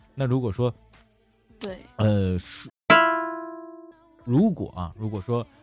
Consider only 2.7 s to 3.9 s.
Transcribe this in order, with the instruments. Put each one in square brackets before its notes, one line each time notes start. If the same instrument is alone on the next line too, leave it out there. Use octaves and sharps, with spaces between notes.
[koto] E4 F4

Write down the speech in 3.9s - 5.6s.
如果啊，如果说